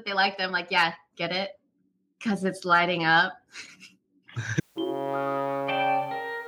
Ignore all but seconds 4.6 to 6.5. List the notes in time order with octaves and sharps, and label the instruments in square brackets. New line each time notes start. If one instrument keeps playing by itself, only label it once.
[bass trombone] C#3 [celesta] E4 F#4 G7
[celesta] D#6 F6
[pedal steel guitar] D5 G5 A5
A#4